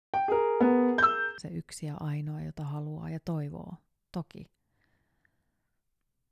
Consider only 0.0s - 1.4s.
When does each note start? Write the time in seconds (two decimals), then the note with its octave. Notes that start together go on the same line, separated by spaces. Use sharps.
0.14 G5
0.28 G#4 A#4
0.60 B3
0.98 E6 G6